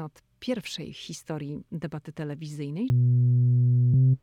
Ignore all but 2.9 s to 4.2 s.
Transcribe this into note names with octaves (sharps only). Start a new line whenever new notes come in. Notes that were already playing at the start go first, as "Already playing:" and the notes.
Already playing: B2
C3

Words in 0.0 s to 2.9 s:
od pierwszej historii debaty telewizyjnej,